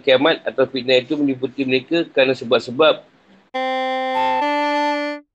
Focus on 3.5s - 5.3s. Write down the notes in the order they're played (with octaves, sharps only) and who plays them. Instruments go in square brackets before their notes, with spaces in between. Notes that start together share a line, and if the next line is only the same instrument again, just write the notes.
[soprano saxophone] C4
[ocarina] A5
[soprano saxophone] D4